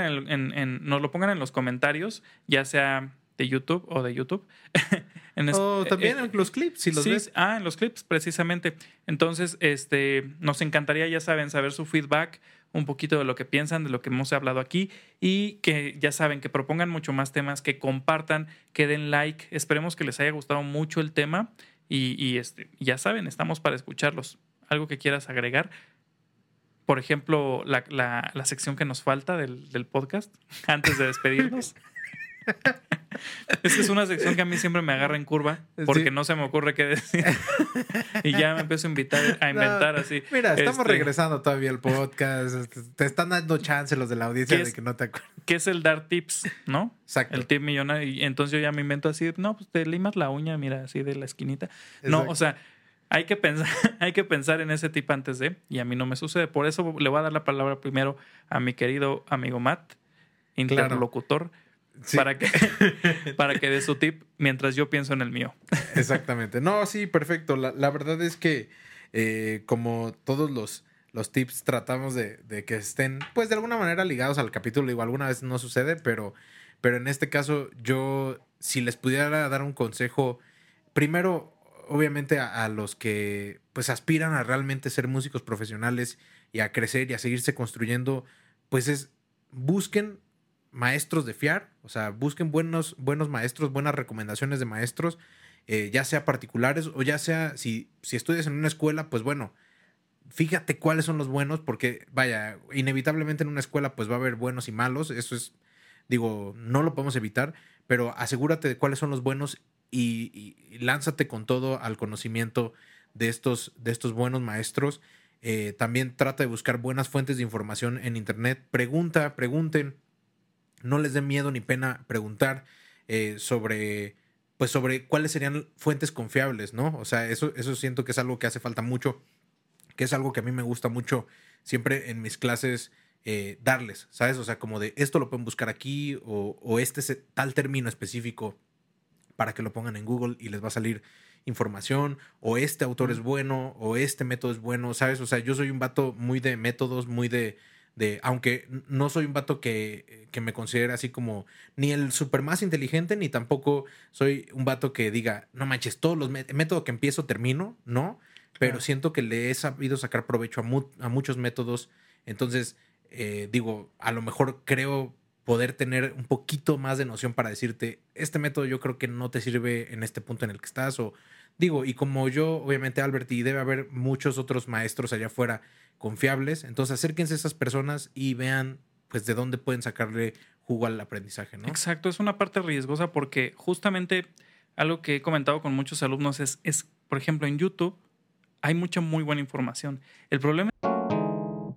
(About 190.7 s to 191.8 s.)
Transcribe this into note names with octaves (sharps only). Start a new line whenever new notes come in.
F#3 A3 A#3 C#4 F4 F#4
D3 E3 G#3 D#4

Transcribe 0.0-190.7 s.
en, en- en- nos lo pongan en los comentarios, ya sea de YouTube o de YouTube. En O también en los clips, si los sí, ves. Ah, en los clips, precisamente. Entonces, este, nos encantaría, ya saben, saber su feedback, un poquito de lo que piensan, de lo que hemos hablado aquí y que ya saben, que propongan mucho más temas, que compartan, que den like. Esperemos que les haya gustado mucho el tema y, y, este, ya saben, estamos para escucharlos. ¿Algo que quieras agregar? Por ejemplo, la, la- la sección que nos falta del, del podcast antes de despedirnos. Es que es una sección que a mí siempre me agarra en curva porque Sí. no se me ocurre qué decir. y ya me empiezo a invitar a inventar No, así. Mira, estamos Este, regresando todavía al podcast. este, Te están dando chance los de la audiencia ¿Qué de que no te acuerdas. ¿Qué es el dar tips? ¿No? Exacto. El tip millonario. Y entonces yo ya me invento así, no, pues te limas la uña, mira, así de la esquinita. No, Exacto. o sea, hay que pensar, hay que pensar en ese tip antes de, y a mí no me sucede. Por eso le voy a dar la palabra primero a mi querido amigo Matt, interlocutor, Sí. para que, para que dé su tip mientras yo pienso en el mío. Exactamente. No, sí, perfecto. La, la verdad es que eh, como todos los, los tips tratamos de, de que estén, pues de alguna manera ligados al capítulo. Digo, alguna vez no sucede, pero, pero en este caso yo, si les pudiera dar un consejo, primero, obviamente a, a los que pues aspiran a realmente ser músicos profesionales y a crecer y a seguirse construyendo, pues es busquen maestros de fiar, o sea, busquen buenos, buenos maestros, buenas recomendaciones de maestros, eh, ya sea particulares o ya sea, si, si estudias en una escuela, pues bueno, fíjate cuáles son los buenos, porque vaya, inevitablemente en una escuela pues va a haber buenos y malos, eso es, digo, no lo podemos evitar, pero asegúrate de cuáles son los buenos y, lánzate con todo al conocimiento de estos, de estos buenos maestros. Eh, también trata de buscar buenas fuentes de información en Internet. Pregunta, pregunten. No les dé miedo ni pena preguntar eh, sobre, pues sobre cuáles serían fuentes confiables, ¿no? O sea, eso, eso siento que es algo que hace falta mucho, que es algo que a mí me gusta mucho siempre en mis clases eh, darles, ¿sabes? O sea, como de esto lo pueden buscar aquí o, o este es tal término específico para que lo pongan en Google y les va a salir información, o este autor es bueno, o este método es bueno, ¿sabes? O sea, yo soy un vato muy de métodos, muy de, de aunque no soy un vato que, que me considere así como ni el super más inteligente, ni tampoco soy un vato que diga, no manches, todos los mé- método que empiezo termino, ¿no? Pero Claro. siento que le he sabido sacar provecho a, mu- a muchos métodos, entonces, eh, digo, a lo mejor creo poder tener un poquito más de noción para decirte, este método yo creo que no te sirve en este punto en el que estás, o digo, y como yo, obviamente, Albert, y debe haber muchos otros maestros allá afuera confiables, entonces acérquense a esas personas y vean, pues, de dónde pueden sacarle jugo al aprendizaje, ¿no? Exacto, es una parte riesgosa porque justamente algo que he comentado con muchos alumnos es, es, por ejemplo, en YouTube hay mucha muy buena información. El problema